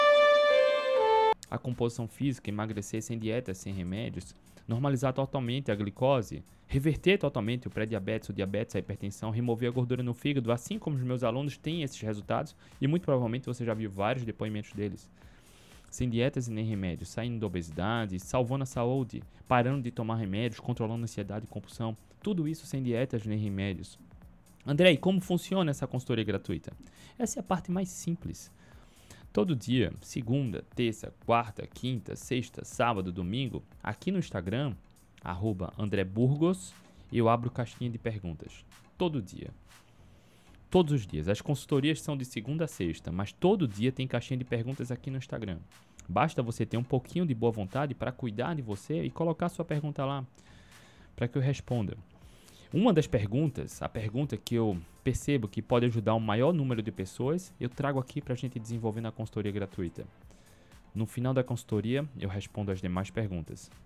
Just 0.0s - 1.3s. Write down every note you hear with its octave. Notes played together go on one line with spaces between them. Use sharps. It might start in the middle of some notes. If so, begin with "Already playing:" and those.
Already playing: D5
C5
A4